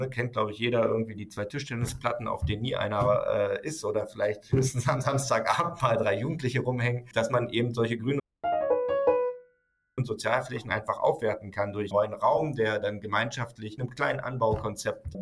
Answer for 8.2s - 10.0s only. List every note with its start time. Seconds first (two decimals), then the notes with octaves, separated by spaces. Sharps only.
8.44 F5
8.52 D#5
8.61 C#5
8.70 B4
8.89 C#5
9.07 B4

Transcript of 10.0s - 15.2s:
und Sozialflächen einfach aufwerten kann durch neuen Raum, der dann gemeinschaftlich in einem kleinen Anbaukonzept